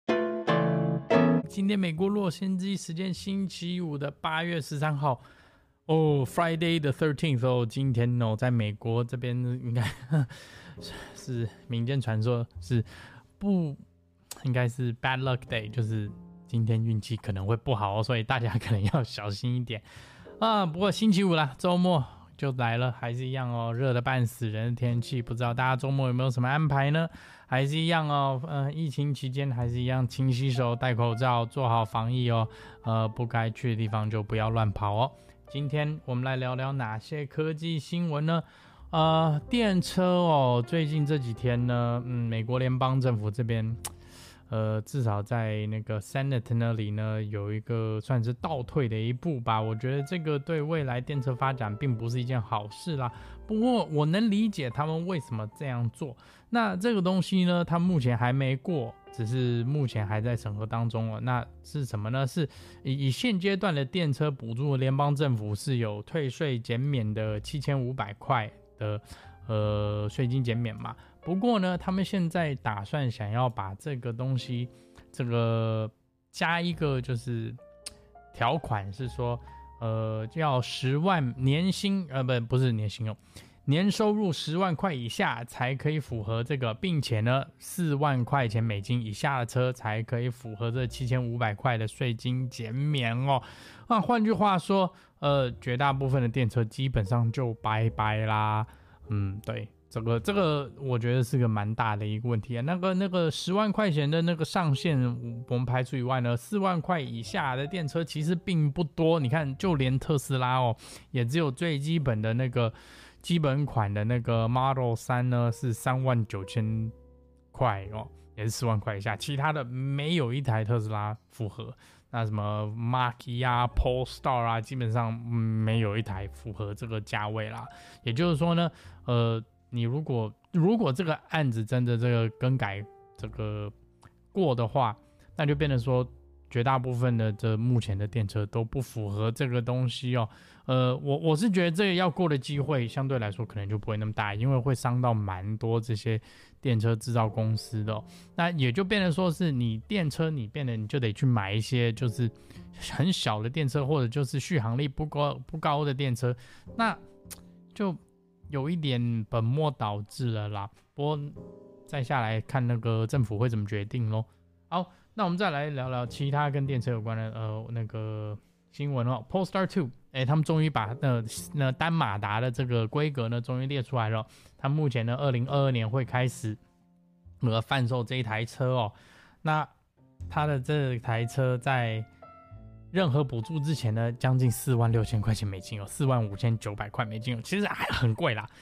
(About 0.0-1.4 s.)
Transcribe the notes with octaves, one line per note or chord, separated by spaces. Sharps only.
A3 F4 B4
C#2 E3 A3 D5 C6
E3 B3 C#4 A4 A#4 E5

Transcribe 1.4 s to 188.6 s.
今天美国洛杉矶时间星期五的八月十三号，哦，Friday the thirteenth 哦，今天哦，在美国这边应该 是民间传说是不。应该是 bad luck day，就是 今天运气可能会不好哦，所以大家可能要小心一点啊。不过星期五啦，周末就来了，还是一样哦，热得半死人的天气。不知道大家周末有没有什么安排呢？还是一样哦，嗯、呃，疫情期间还是一样，勤洗手、戴口罩、做好防疫哦。呃，不该去的地方就不要乱跑哦。今天我们来聊聊哪些科技新闻呢？呃，电车哦，最近这几天呢，嗯，美国联邦政府这边。呃，至少在那个 Senate 那里呢，有一个算是倒退的一步吧。我觉得这个对未来电车发展并不是一件好事啦。不过我能理解他们为什么这样做。那这个东西呢，它目前还没过，只是目前还在审核当中哦。那是什么呢？是以以现阶段的电车补助，联邦政府是有退税减免的七千五百块的呃税金减免嘛。不过呢，他们现在打算想要把这个东西，这个加一个就是条款，是说，呃，要十万年薪，呃，不，不是年薪哦，年收入十万块以下才可以符合这个，并且呢，四万块钱美金以下的车才可以符合这七千五百块的税金减免哦。啊，换句话说，呃，绝大部分的电车基本上就拜拜啦。嗯，对。这个这个我觉得是个蛮大的一个问题啊。那个那个十万块钱的那个上限，我们排除以外呢，四万块以下的电车其实并不多。你看，就连特斯拉哦，也只有最基本的那个 基本款的那个 Model 三呢，是三万九千 块哦，也是四万块以下。其他的没有一台特斯拉符合。那什么 Mark E 啊，Polestar 啊，基本上没有一台符合这个价位啦。也就是说呢，呃。你如果如果这个案子真的这个更改这个过的话，那就变成说绝大部分的这目前的电车都不符合这个东西哦。呃，我我是觉得这个要过的机会相对来说可能就不会那么大，因为会伤到蛮多这些电车制造公司的。那也就变成说是你电车你变得你就得去买一些就是很小的电车，或者就是续航力不高不高的电车，那就。有一点本末倒置了啦，不过再下来看那个政府会怎么决定喽。好，那我们再来聊聊其他跟电车有关的呃那个新闻哦。Polestar Two，哎，他们终于把那 那单马达的这个规格呢，终于列出来了。他目前呢，二零二二年会开始呃贩售这一台车哦。那他的这台车在。任何补助之前呢，将近四万六千块钱美金哦，四万五千九百块美金哦，其实还很贵啦。